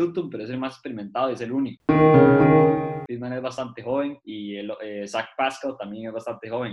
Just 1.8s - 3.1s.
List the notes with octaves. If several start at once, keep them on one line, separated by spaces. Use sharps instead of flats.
D#3
C#3
D#3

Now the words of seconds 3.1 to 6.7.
Pittman es bastante joven y el, eh, Zach Pascal también es bastante joven.